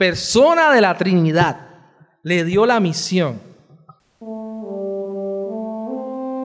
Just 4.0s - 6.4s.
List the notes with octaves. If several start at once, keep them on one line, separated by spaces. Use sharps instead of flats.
A3
G3
G3
A3
C4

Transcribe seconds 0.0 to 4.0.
persona de la Trinidad, le dio la misión